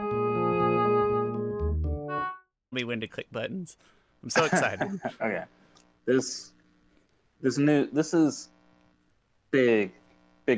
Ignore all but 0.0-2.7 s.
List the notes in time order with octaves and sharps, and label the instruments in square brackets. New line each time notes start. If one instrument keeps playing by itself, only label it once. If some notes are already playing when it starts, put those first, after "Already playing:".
Already playing: [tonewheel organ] G#3 [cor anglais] G#4
[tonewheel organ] A#2
F3
A#2
G#3
A#2
G#3
D#2
D3
[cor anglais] F#4